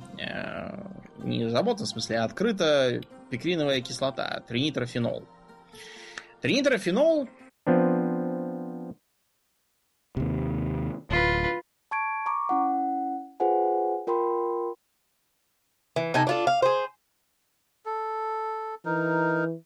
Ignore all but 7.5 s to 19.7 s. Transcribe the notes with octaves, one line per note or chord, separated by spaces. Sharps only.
F3 B3 C4 D4
D#2 C3
D1 F4 B4
A5 C#6 G#6 D7
A#5 C#6 D6
C#4 E4 F#5
F4 G#4 B4 C5 F#5 G#5
F4 A#4 G5 B5 C6
E3
C3 D#4 A4 G#5
D4 F4 A4
F5
G#4 C5
A4
E3 D#4 A#4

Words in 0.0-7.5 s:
э, не разработана, в смысле, а открыта пикриновая кислота, тринитрофенол. Тринитрофенол